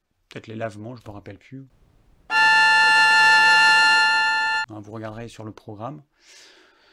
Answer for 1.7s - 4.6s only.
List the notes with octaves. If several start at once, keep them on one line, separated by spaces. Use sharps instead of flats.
A5 F6